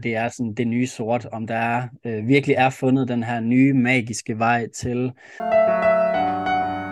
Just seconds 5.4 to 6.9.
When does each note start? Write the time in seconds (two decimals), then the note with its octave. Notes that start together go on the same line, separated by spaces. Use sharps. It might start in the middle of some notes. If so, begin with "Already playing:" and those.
Already playing: F#3 A3 F5
5.52 E5
5.67 F#3
5.82 E5
6.14 G2 F#5
6.46 F#5
6.62 G2